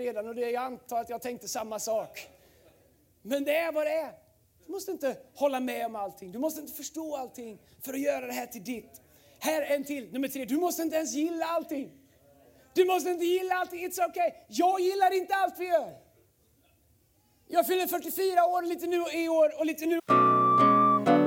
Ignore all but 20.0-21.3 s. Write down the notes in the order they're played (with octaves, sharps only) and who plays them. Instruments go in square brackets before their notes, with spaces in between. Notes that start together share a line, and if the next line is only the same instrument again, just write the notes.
[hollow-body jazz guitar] B1 B2 A3 C#4 F#4 [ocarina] D6
[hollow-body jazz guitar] B2 G#3 C#4
[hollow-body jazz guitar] D3 F#3 B3 D4 [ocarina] F5